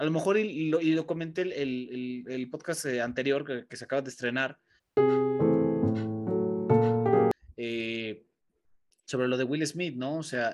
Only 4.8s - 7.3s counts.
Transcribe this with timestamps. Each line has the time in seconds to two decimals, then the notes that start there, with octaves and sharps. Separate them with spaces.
4.97 C3 G#4
5.39 E3 A3 C4
5.83 A2
6.27 F#3 A3
6.70 A#2 A4
7.06 G4
7.13 F#3 A#3 G#4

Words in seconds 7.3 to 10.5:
eh, sobre lo de Will Smith, ¿no? O sea,